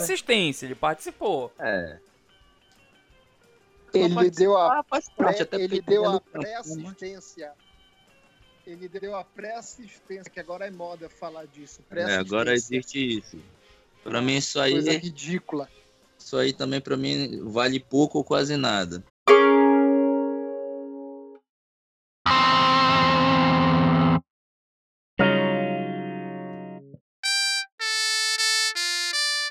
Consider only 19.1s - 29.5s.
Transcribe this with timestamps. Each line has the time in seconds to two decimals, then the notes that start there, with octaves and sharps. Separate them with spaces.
19.28 C#4 G#4 A#4 D6
22.26 E2 C4
25.19 C#3 F#3 G3 D#4 F4 C#5 F5 A#5
27.24 G5
27.81 A4
28.38 A4
28.76 F4
29.13 D5